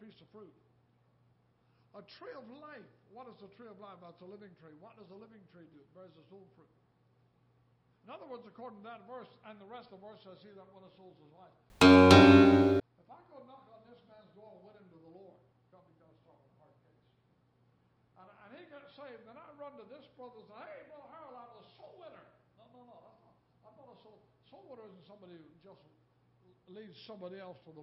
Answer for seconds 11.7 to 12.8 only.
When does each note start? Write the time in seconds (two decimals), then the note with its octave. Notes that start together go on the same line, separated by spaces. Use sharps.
11.81 F#2
12.11 G2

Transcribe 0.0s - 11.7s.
piece of fruit. A tree of life. What is a tree of life? That's a living tree. What does a living tree do? It bears its own fruit. In other words, according to that verse, and the rest of the verse says, He that winneth souls is life.